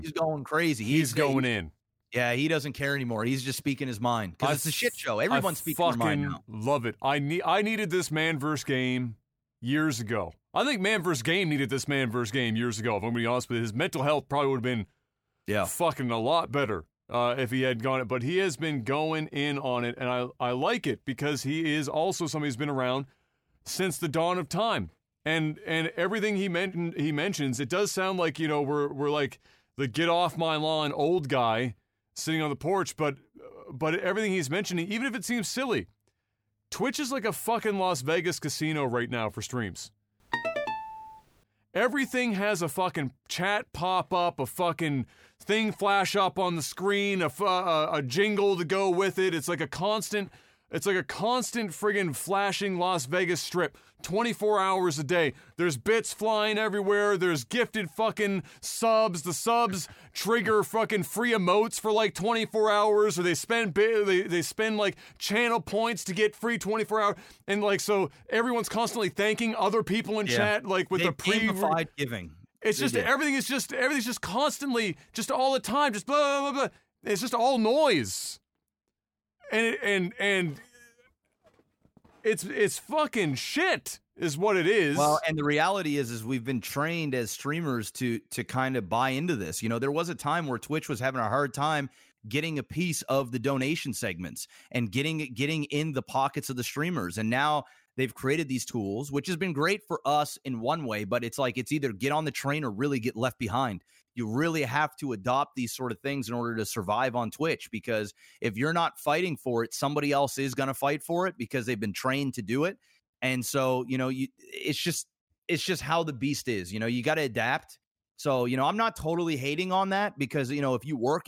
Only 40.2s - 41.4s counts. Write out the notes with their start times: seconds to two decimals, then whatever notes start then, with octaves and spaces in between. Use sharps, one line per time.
40.33 A#5
40.45 E5
40.56 D5
40.67 A5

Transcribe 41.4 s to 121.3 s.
Everything has a fucking chat pop up, a fucking thing flash up on the screen, a, a, jingle to go with it. It's like a constant, it's like a constant friggin' flashing Las Vegas strip, 24 hours a day. There's bits flying everywhere. There's gifted fucking subs. The subs trigger fucking free emotes for like 24 hours, or they spend bi- they they spend like channel points to get free 24 hour, and like so everyone's constantly thanking other people in Yeah. chat, like with they the pre. giving. It's They just did. everything is just everything's just constantly just all the time just blah blah blah. blah. It's just all noise, and and and it's it's fucking shit is what it is. Well, and the reality is, is we've been trained as streamers to to kind of buy into this. You know, there was a time where Twitch was having a hard time getting a piece of the donation segments and getting getting in the pockets of the streamers, and now they've created these tools, which has been great for us in one way. But it's like it's either get on the train or really get left behind. You really have to adopt these sort of things in order to survive on Twitch because if you're not fighting for it, somebody else is going to fight for it because they've been trained to do it. And so, you know, you it's just it's just how the beast is. You know, you got to adapt. So, you know, I'm not totally hating on that because you know, if you work